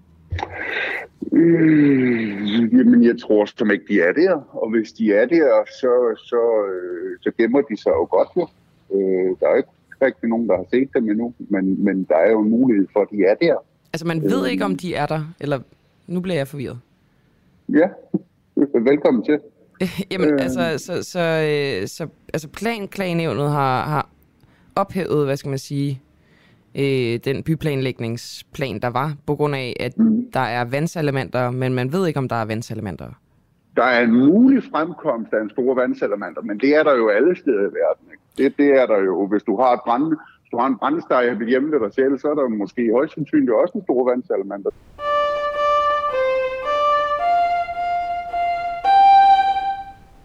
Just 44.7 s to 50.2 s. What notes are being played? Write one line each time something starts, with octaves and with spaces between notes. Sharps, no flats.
D5
D5
C5
D5
F5
F5
F5
G5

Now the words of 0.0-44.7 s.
Øh, jamen, jeg tror som ikke, de er der. Og hvis de er der, så, så, øh, så gemmer de sig jo godt jo. Øh, der er ikke rigtig nogen, der har set dem endnu, men, men der er jo en mulighed for, at de er der. Altså, man ved øh, ikke, om de er der, eller nu bliver jeg forvirret. Ja, velkommen til. Jamen, øh. altså, så, så, øh, så altså planklagenævnet har, har ophævet, hvad skal man sige, øh, den byplanlægningsplan, der var, på grund af, at mm. der er vandsalamenter, men man ved ikke, om der er vandsalamenter. Der er en mulig fremkomst af en stor vandsalamander, men det er der jo alle steder i verden. Ikke? Det, det er der jo. Hvis du har et brand, du har en brændesteg hjemme ved dig selv, så er der måske højst sandsynligt også en stor vandsalamander.